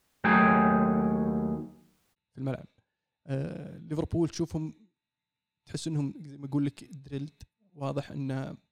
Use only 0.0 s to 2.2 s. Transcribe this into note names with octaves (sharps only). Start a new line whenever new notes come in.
D#2 F#3 A3 G#4 G5 G#5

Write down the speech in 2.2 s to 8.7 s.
في الملعب. آه، ليفربول تشوفهم تحس إنهم زي ما أقول لك دريلد واضح أن